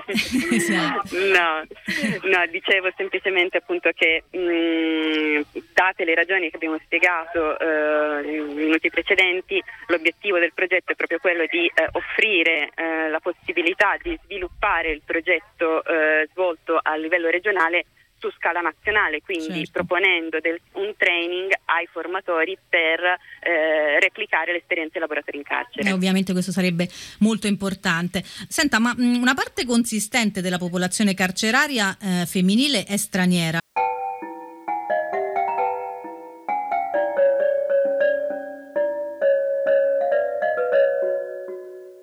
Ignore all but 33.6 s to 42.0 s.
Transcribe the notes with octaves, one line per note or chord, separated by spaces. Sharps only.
B4 G5 A5
E4
E4 F#5 G#5
D#5 F5
G4 E5 F#5
F5 G5
A#5
B4 G5 A5
E4
C#4 F#5 G#5
F5 G5
E4 D5
C#5
G#4 D5
C#5
C#4
D5
C#4
E4 D5
G#4 C#5 D#5
C#4 C#5 D#5
F5
B4 D5 E5
D#5 F5
B4
C#5 D#5
F#4
F#4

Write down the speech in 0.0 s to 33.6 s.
esatto. no, no, dicevo semplicemente appunto che mh, mm, date le ragioni che abbiamo spiegato eh, nei minuti precedenti, l'obiettivo del progetto è proprio quello di eh, offrire eh, la possibilità di sviluppare il progetto eh, svolto a livello regionale su scala nazionale, quindi certo. proponendo del, un training ai formatori per eh, replicare le esperienze laboratorie in carcere. E ovviamente questo sarebbe molto importante. Senta, ma mh, una parte consistente della popolazione carceraria eh, femminile è straniera.